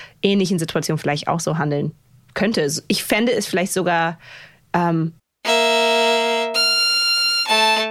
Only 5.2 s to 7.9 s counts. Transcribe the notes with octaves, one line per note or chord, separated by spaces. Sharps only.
A#3 E5
F6
A3 A5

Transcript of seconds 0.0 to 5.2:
ähnlichen Situation vielleicht auch so handeln könnte. Ich fände es vielleicht sogar ähm,